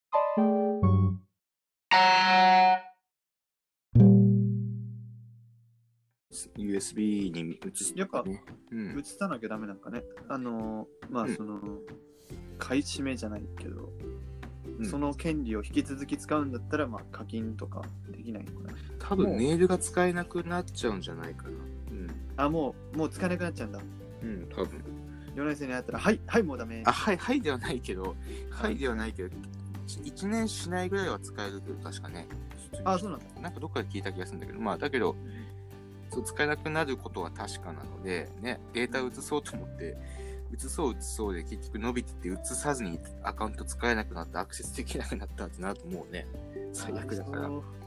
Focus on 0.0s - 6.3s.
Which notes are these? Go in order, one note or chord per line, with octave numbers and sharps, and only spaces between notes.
D5 D#5 A5 B5 C6 D#6
A3 G#4 D5 G5
G2 F#3 C#6
F#5 A#5
A#2 G3